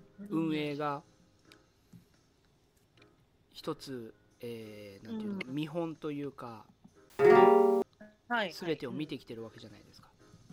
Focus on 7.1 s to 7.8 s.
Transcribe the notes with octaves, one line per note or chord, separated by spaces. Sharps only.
C#3
F#3
A#3
G3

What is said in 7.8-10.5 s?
はい。全てを見てきてるわけじゃないですか。